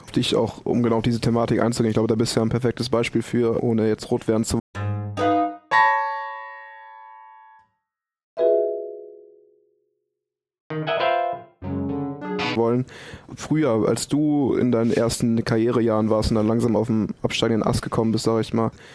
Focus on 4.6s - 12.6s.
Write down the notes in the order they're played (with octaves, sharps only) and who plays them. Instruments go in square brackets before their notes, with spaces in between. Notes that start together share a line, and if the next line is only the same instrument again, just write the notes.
[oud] G#2
D#4 B4 F5
[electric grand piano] C#5 A5 B5 A#6
[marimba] F4 F#4 G#4 B4 D#5 E5
[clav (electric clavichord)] D#3
A#4 D#5 E5 F#5 G#5
F4 B4 C5 E5 F5 G5
[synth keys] F#2 F#3 G#3 [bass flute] C#3
[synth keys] D3
[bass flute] F#3 [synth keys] D4 G#4
[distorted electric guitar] B2 B3 [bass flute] D#4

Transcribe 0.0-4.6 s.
dich auch, um genau auf diese Thematik einzugehen. Ich glaube, da bist du ja ein perfektes Beispiel für, ohne jetzt rot werden zu